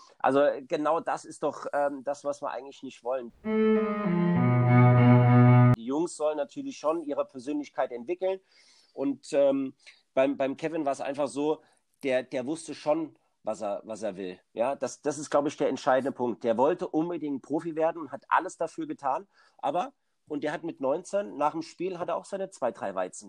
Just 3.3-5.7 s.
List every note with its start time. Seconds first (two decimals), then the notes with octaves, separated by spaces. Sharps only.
3.45 A3
3.75 G#3
4.05 F3
4.36 B2
4.65 B2
4.95 B2
5.25 B2